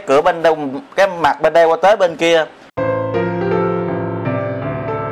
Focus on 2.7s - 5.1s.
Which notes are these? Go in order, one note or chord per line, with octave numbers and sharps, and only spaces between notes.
A1 C5
F3 A#4
G4
F3 A4
A1
C3 D5
D2
A4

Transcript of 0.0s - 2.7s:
cửa bên đông, cái mặt bên đây qua tới bên kia,